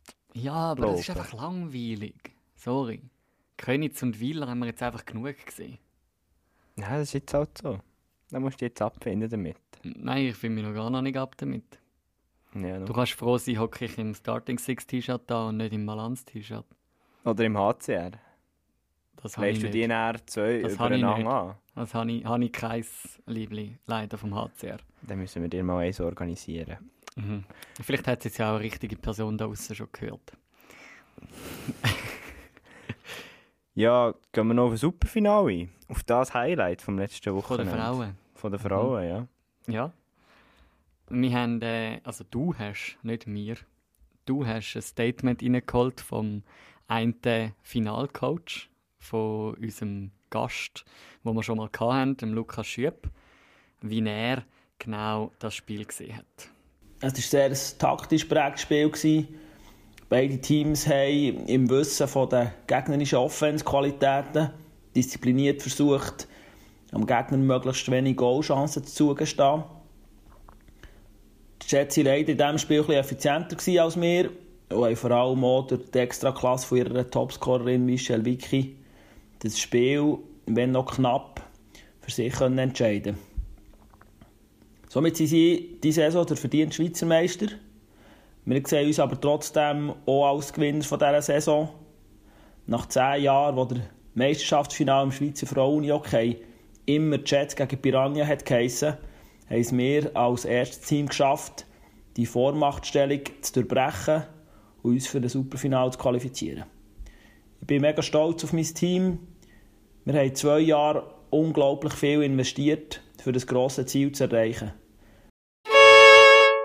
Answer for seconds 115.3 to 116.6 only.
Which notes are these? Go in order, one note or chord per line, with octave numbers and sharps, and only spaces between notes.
A4 C#5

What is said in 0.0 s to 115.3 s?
Ja, aber das ist einfach langweilig. Sorry. Könitz und Wieler haben wir jetzt einfach genug gesehen. Ja, das ist jetzt halt so. Da musst du jetzt abfinden damit. Nein, ich finde mich noch gar noch nicht ab damit. Ja, Du kannst froh sein, hocke ich im Starting Six T-Shirt da und nicht im Malanz T-Shirt. Oder im HCR. Das Leist du die näher zwei Das übereinander an? Das habe ich, habe ich kein Liebli, leider vom HCR. Dann müssen wir dir mal eins organisieren. Mhm. Vielleicht hat es jetzt ja auch eine richtige Person da draussen schon gehört. Ja, gehen wir noch auf ein Superfinale. Auf das Highlight vom letzten Von Wochenende. den Frauen. Von den Frauen, ja. Ja. Wir haben, äh, also du hast, nicht mir, du hast ein Statement reingeholt vom einen Finalcoach, von unserem Gast, wo wir schon mal hatten, dem Lukas Schüpp, wie er genau das Spiel gesehen hat. Es war sehr ein taktisch prägtes Spiel. gewesen. Beide Teams haben im Wissen von den gegnerischen Offense-Qualitäten diszipliniert versucht, am Gegner möglichst wenig Goalchancen zu zugestehen. Die Jets waren leider in diesem Spiel bisschen effizienter als wir und haben vor allem auch durch die Extraklasse von ihrer Topscorerin Michelle Vicky das Spiel, wenn noch knapp, für sich können entscheiden Somit sind sie diese Saison der verdiente Schweizer Meister. Wir sehen uns aber trotzdem auch als Gewinner von dieser Saison. Nach zehn Jahren, wo der Meisterschaftsfinale im Schweizer Frauen-Hockey immer Jets gegen Piranha hat geheissen, haben es wir als erstes Team geschafft, die Vormachtstellung zu durchbrechen und uns für das Superfinale zu qualifizieren. Ich bin mega stolz auf mein Team. Wir haben zwei Jahre unglaublich viel investiert, für das grosse Ziel zu erreichen.